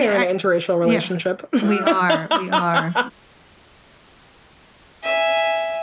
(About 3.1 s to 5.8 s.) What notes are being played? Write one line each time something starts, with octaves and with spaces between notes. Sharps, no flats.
E5 G#5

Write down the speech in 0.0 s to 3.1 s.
yeah, are in an interracial relationship. Yeah, we are, we are,